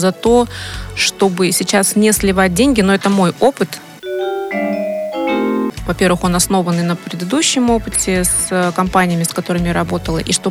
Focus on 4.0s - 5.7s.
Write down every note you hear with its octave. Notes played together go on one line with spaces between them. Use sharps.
F#4 D5
F4 G4 G5
G3 G#3 D4 D5 E5 F5
D#5
C#4 E4 C5 G#5
A3 C4 D#4 F4 G4 A#4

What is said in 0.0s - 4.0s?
за то, чтобы сейчас не сливать деньги, но это мой опыт,